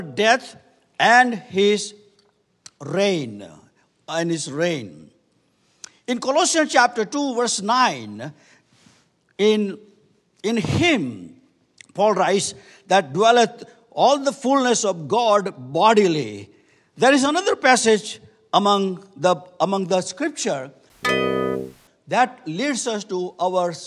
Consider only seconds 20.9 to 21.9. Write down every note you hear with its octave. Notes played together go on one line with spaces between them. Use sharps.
C2 B3 D#5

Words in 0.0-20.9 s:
death and his reign and his reign. In Colossians chapter 2, verse 9, in, in him, Paul writes, that dwelleth all the fullness of God bodily. There is another passage among the, among the scripture